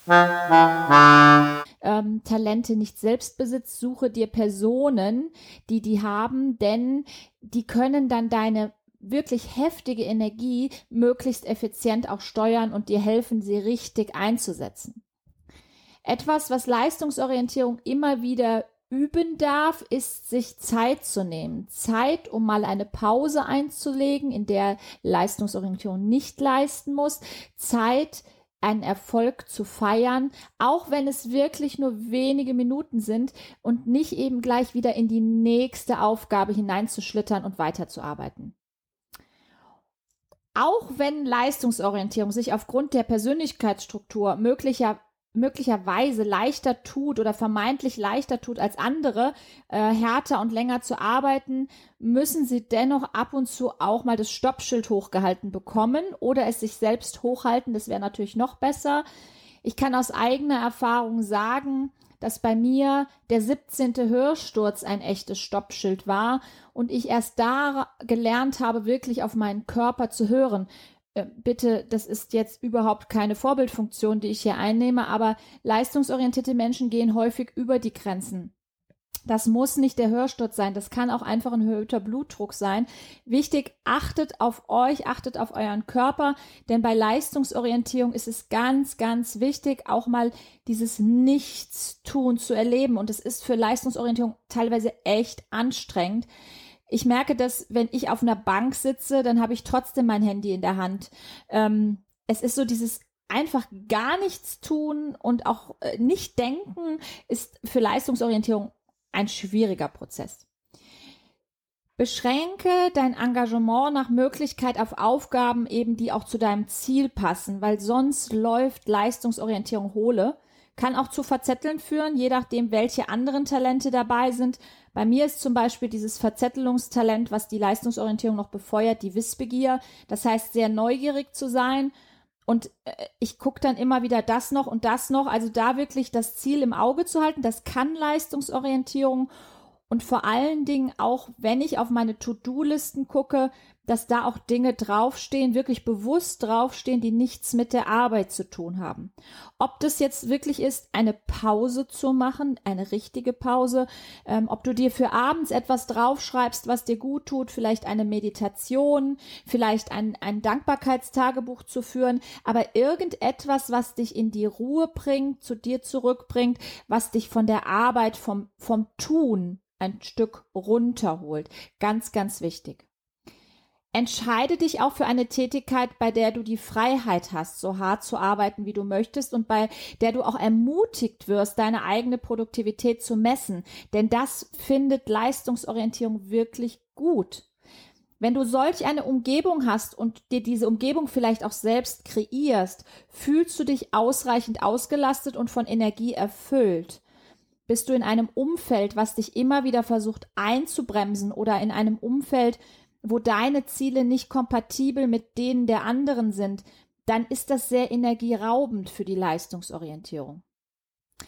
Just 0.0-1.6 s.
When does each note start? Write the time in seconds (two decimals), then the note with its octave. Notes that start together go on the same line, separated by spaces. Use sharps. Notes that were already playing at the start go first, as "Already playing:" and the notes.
0.10 F3
0.50 E3
0.90 D3